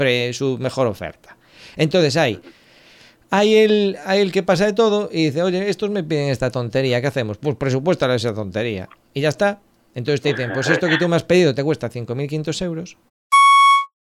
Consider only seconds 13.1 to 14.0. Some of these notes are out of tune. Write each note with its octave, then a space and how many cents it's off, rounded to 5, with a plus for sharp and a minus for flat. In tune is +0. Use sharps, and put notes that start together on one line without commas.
C#6 +0